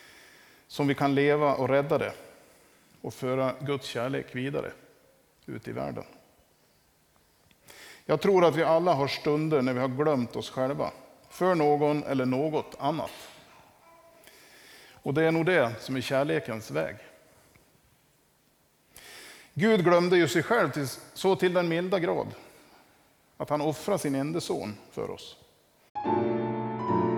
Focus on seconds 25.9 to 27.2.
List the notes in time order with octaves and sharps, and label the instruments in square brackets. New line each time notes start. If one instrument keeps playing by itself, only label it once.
[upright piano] G#5
B1 A#2 F#3 A3 D4 A5
B5
B1 A#2 F#3 A3 D4 A#5